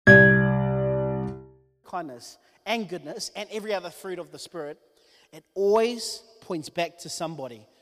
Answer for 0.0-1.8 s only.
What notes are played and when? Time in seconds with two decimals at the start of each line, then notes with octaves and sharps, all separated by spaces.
0.07 C2 D5 G#6